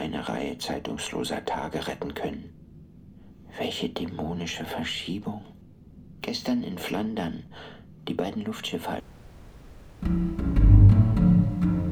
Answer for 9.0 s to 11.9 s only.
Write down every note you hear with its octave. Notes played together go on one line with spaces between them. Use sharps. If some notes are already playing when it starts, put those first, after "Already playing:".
F3 E4
C2 C#3
G1 F#2
A2 A3
D3 F3
F2 D#4